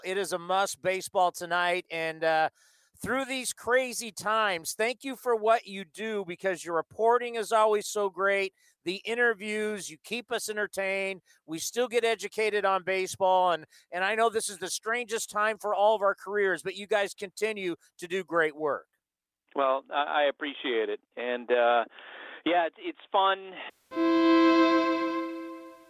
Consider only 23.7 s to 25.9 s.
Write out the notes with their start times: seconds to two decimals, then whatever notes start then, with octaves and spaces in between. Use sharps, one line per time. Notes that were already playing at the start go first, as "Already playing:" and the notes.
23.95 E4 C5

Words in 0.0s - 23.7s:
It is a must baseball tonight. And, uh, through these crazy times. Thank you for what you do because your reporting is always so great. The interviews, you keep us entertained. We still get educated on baseball and and I know this is the strangest time for all of our careers, but you guys continue to do great work. Well, I appreciate it. And uh yeah, it's it's fun